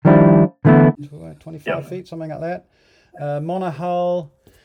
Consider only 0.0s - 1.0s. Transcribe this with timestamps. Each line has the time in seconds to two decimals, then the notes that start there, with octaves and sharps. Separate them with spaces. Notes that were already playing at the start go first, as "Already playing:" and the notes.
0.05 D#3 F3 G3 D4 E4
0.65 D3 E3 A3 B3 E4